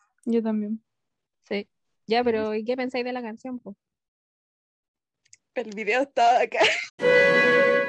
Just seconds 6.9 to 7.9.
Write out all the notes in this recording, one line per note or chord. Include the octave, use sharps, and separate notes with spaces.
B4 C#5